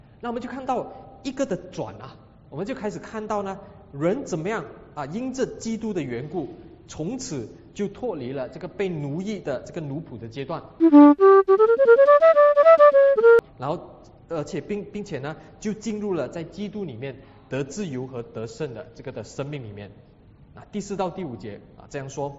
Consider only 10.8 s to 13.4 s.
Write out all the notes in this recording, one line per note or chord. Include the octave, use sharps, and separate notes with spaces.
E4
D4
G4
G4
A4
A#4
C#5
A#4
C#5
D5
E5
D5
D5
E5
D5
C#5
A4
A#4